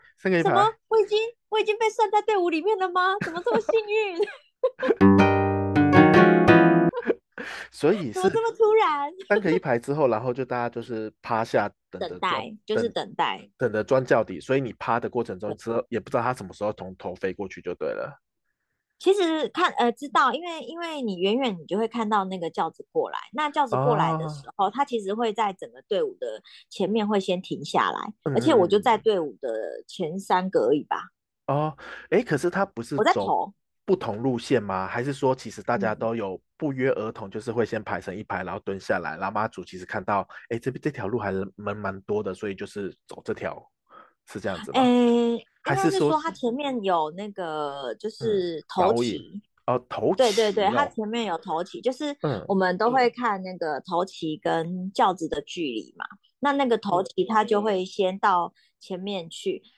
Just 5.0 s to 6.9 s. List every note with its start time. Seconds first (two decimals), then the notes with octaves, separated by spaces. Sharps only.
5.01 G2
5.18 D4 A#4 D#5 G5
5.76 D3
5.93 D#3 F#3 C#5
6.14 F3 G#3 C#4 F#4
6.48 E3 F3 B3 D#5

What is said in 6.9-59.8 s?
所以是怎么这么突然？三个一排之后，然后就大家就是趴下等等待，就是等待，等着钻轿底。所以你趴的过程中，之后也不知道他什么时候从头飞过去就对了。其实看呃知道，因为因为你远远你就会看到那个轿子过来，那轿子过来的时候，他、哦、其实会在整个队伍的前面会先停下来，嗯、而且我就在队伍的前三个而已吧。哦，哎，可是他不是我在投。不同路线吗？还是说其实大家都有不约而同，就是会先排成一排，然后蹲下来。然后妈祖其实看到，哎，这边这条路还是蛮蛮多的，所以就是走这条，是这样子吗？哎，还是说他前面有那个就是头旗？哦，头旗。对对对，他前面有头旗，就是我们都会看那个头旗跟轿子的距离嘛。那那个头旗他就会先到前面去。